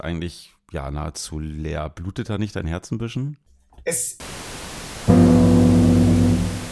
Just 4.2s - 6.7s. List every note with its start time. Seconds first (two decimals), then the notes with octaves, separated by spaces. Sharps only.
5.08 A1 G2 F3 B3